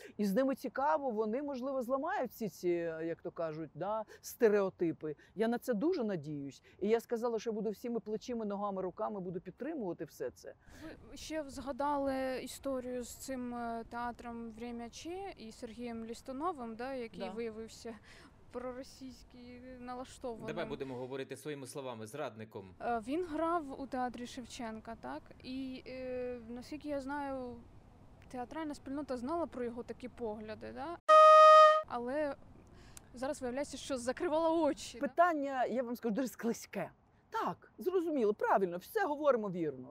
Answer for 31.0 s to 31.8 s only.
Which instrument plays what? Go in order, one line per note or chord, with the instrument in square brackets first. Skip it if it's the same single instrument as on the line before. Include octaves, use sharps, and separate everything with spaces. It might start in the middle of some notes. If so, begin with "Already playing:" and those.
[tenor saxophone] D#5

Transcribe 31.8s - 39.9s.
але зараз виявляється, що закривала очі. да? Питання, я вам скажу, дуже склизьке. Так, зрозуміло, правильно, все говоримо вірно.